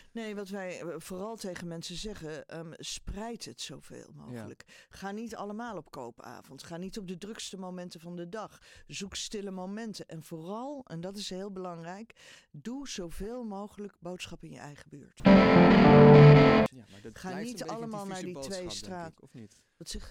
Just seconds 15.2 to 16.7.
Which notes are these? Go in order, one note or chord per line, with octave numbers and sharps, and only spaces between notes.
G3 A3 C4
F3
G3 A#3
D3
A3 C4
A3 C4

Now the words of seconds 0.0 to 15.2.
Nee, wat wij vooral tegen mensen zeggen, um, spreid het zoveel mogelijk. Ja. Ga niet allemaal op koopavond. Ga niet op de drukste momenten van de dag. Zoek stille momenten. En vooral, en dat is heel belangrijk, doe zoveel mogelijk boodschappen in je eigen buurt.